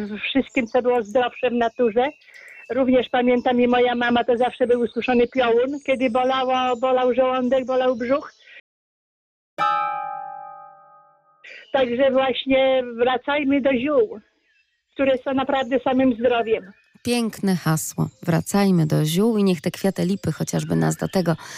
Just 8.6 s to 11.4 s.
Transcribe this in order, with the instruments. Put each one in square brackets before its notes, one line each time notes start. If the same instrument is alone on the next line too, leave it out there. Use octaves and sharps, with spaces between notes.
[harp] D5 G5 G#5 D#6 E6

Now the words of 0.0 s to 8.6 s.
wszystkim, co było zdrowsze w naturze. Również pamiętam i moja mama to zawsze był ususzony piołun, kiedy bolało, bolał żołądek, bolał brzuch.